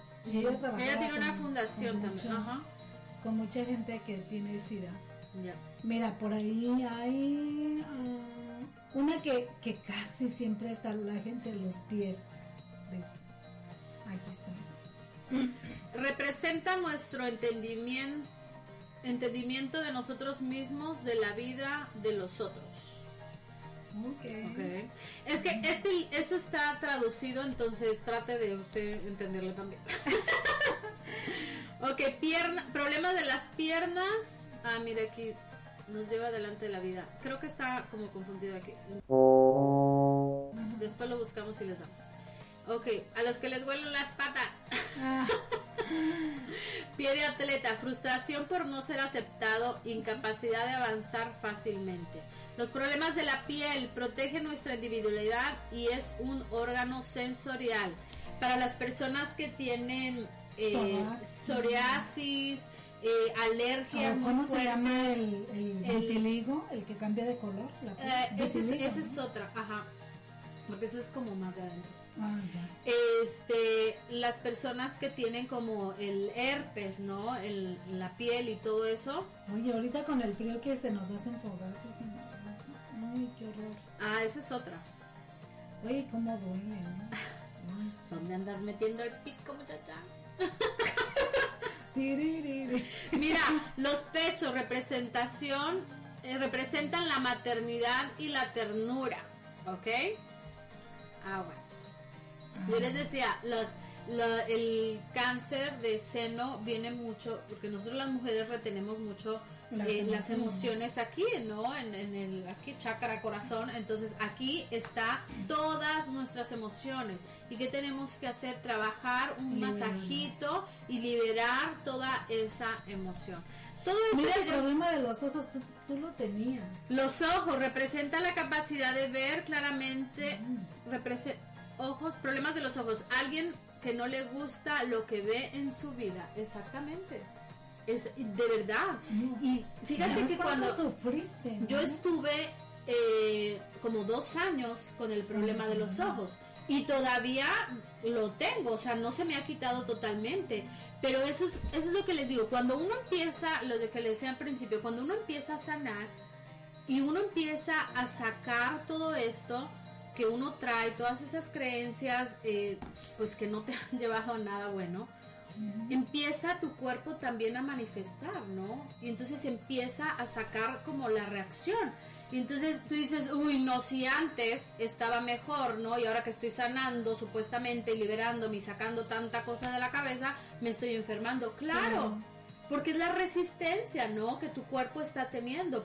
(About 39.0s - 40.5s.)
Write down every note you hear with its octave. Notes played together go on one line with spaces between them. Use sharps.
C3
C#3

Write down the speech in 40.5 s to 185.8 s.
Después lo buscamos y les damos. Ok, a los que les duelen las patas. Ah, Pie de atleta, frustración por no ser aceptado, incapacidad de avanzar fácilmente. Los problemas de la piel protegen nuestra individualidad y es un órgano sensorial. Para las personas que tienen eh, Psoriasis. eh, alergias ah, muy ¿Cómo se llama fuertes, el, el, El- vitiligo? El que cambia de color. La piel. eh, ese, es, ese es otra, ajá. Porque eso es como más de adentro. Ah, ya. este las personas que tienen como el herpes, ¿no? El, la piel y todo eso. Oye, ahorita con el frío que se nos hacen fogazos. Ay, qué horror. Ah, esa es otra. Oye, cómo duele, ¿no? Ay. ¿Dónde andas metiendo el pico, muchacha? Mira, los pechos, representación, eh, representan la maternidad y la ternura, ¿ok? Aguas. Yo les decía, los, La- el cáncer de seno viene mucho, porque nosotros las mujeres retenemos mucho Las eh, las emociones. emociones aquí, ¿no? En, en el aquí chakra corazón. Entonces aquí está todas nuestras emociones. ¿Y qué tenemos que hacer? Trabajar un masajito y liberar toda esa emoción. Todo Mira el problema de los ojos, tú, tú lo tenías. los ojos representan la capacidad de ver claramente, represe- ojos, problemas de los ojos. Alguien que no le gusta lo que ve en su vida, exactamente. Es de verdad. No. Y fíjate que ¿cuánto cuando sufriste? yo estuve eh, como dos años con el problema de los ojos y todavía lo tengo, o sea, no se me ha quitado totalmente. Pero eso es, eso es lo que les digo, cuando uno empieza, lo de que les decía al principio, cuando uno empieza a sanar y uno empieza a sacar todo esto que uno trae, todas esas creencias, eh, pues que no te han llevado a nada bueno, empieza tu cuerpo también a manifestar, ¿no? Y entonces empieza a sacar como la reacción. Y entonces tú dices, uy, no, si antes estaba mejor, ¿no? Y ahora que estoy sanando, supuestamente, y liberándome y sacando tanta cosa de la cabeza, me estoy enfermando. Claro, porque es la resistencia, ¿no? Que tu cuerpo está teniendo.